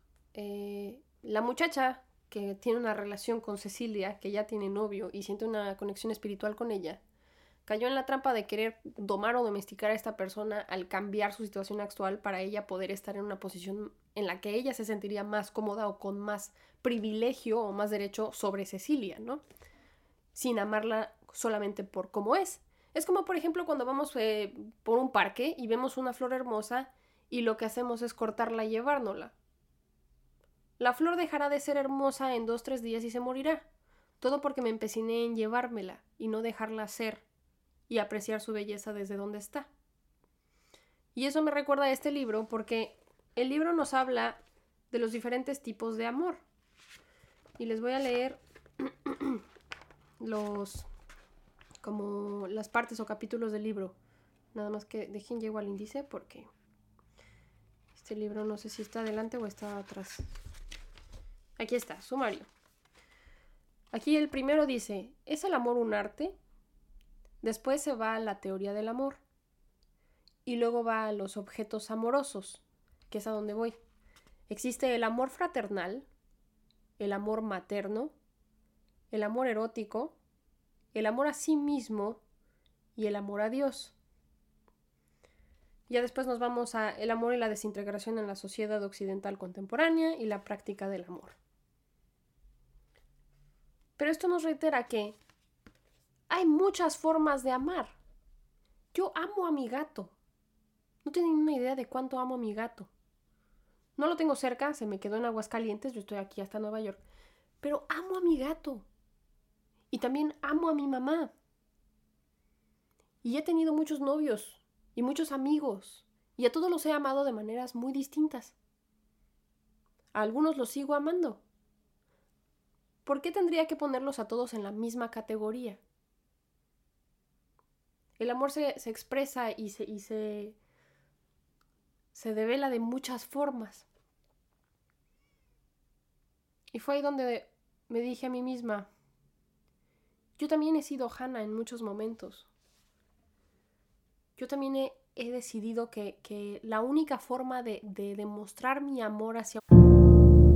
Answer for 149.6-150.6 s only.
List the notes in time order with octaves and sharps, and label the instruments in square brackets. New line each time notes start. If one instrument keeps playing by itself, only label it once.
[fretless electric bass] D1 D2 A#2 F3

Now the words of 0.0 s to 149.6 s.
eh, la muchacha que tiene una relación con Cecilia, que ya tiene novio y siente una conexión espiritual con ella, cayó en la trampa de querer domar o domesticar a esta persona al cambiar su situación actual para ella poder estar en una posición en la que ella se sentiría más cómoda o con más privilegio o más derecho sobre Cecilia, ¿no? Sin amarla solamente por cómo es. Es como, por ejemplo, cuando vamos eh, por un parque y vemos una flor hermosa y lo que hacemos es cortarla y llevárnosla. La flor dejará de ser hermosa en dos, tres días y se morirá. Todo porque me empeciné en llevármela y no dejarla ser y apreciar su belleza desde donde está. Y eso me recuerda a este libro porque el libro nos habla de los diferentes tipos de amor. Y les voy a leer los como las partes o capítulos del libro. Nada más que dejen llego al índice porque Este libro no sé si está adelante o está atrás. Aquí está, sumario. Aquí el primero dice, ¿es el amor un arte? Después se va a la teoría del amor. Y luego va a los objetos amorosos, que es a donde voy. Existe el amor fraternal, el amor materno, el amor erótico, el amor a sí mismo y el amor a Dios. Ya después nos vamos a el amor y la desintegración en la sociedad occidental contemporánea y la práctica del amor. Pero esto nos reitera que hay muchas formas de amar. Yo amo a mi gato. No tienen una idea de cuánto amo a mi gato. No lo tengo cerca, se me quedó en Aguascalientes, yo estoy aquí hasta Nueva York. Pero amo a mi gato. Y también amo a mi mamá. Y he tenido muchos novios y muchos amigos. Y a todos los he amado de maneras muy distintas. A algunos los sigo amando. ¿Por qué tendría que ponerlos a todos en la misma categoría? El amor se, expresa y se, y se, se devela de muchas formas. Y fue ahí donde me dije a mí misma, yo también he sido Hannah en muchos momentos. Yo también he, decidido que, que, la única forma de, de demostrar mi amor hacia